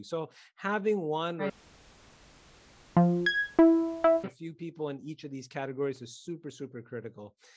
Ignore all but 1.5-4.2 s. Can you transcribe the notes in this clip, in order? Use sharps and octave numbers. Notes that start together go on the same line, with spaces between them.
F3
G#6
E4
E4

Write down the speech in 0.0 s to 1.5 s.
So having one right.